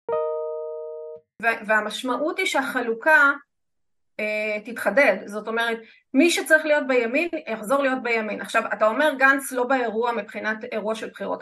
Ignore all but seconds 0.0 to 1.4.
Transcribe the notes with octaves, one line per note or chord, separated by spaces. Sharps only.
A#4 D#5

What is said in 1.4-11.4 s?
והמשמעות היא שהחלוקה אה, תתחדד. זאת אומרת, מי שצריך להיות בימין, יחזור להיות בימין. עכשיו, אתה אומר גנץ לא באירוע מבחינת אירוע של בחירות.